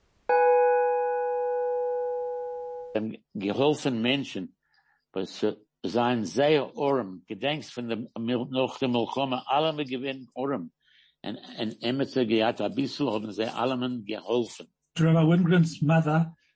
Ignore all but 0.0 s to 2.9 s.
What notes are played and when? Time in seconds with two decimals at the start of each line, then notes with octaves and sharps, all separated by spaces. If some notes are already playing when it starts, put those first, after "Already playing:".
0.29 B4 G#5